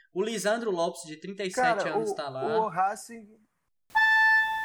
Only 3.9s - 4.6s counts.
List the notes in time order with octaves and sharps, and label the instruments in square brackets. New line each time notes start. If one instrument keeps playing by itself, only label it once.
[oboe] A5